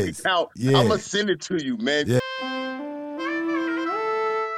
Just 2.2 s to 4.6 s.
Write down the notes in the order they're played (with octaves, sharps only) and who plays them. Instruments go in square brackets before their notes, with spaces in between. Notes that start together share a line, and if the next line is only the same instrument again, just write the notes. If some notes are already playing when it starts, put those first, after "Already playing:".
Already playing: [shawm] C5
[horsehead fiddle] C4
D4
[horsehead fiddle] E4 [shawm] C5
[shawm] D5
D5
C5
A#4
C5
E5
[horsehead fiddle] A4